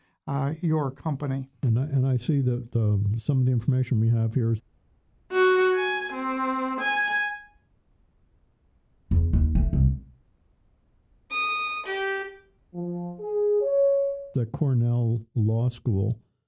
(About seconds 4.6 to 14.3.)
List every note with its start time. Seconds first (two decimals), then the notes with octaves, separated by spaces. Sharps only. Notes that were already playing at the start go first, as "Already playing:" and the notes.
5.32 F#4
5.75 G#5
6.13 C4
6.81 G#5
9.11 E2
9.33 D#2
9.55 A3
9.73 C2
11.31 D#6
11.86 G4
12.74 F3
13.20 G#4
13.62 C#5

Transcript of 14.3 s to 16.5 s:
that Cornell Law School,